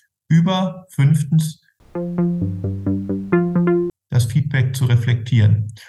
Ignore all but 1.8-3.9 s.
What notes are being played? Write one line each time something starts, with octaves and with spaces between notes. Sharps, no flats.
F3
F3
G2
G2
G2
G2
F3 F4
F3
F4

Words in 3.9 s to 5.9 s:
das Feedback zu reflektieren,